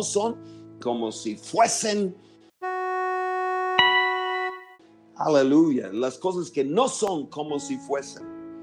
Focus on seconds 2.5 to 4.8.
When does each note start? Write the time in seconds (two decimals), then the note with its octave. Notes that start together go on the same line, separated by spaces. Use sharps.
2.62 F#4
3.79 B5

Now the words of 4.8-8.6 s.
Aleluya. Las cosas que no son como si fuesen.